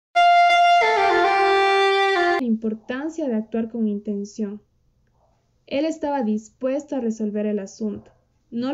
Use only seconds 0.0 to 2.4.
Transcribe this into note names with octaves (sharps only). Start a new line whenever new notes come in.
F5
F5
A4
G4
F4
G4
F4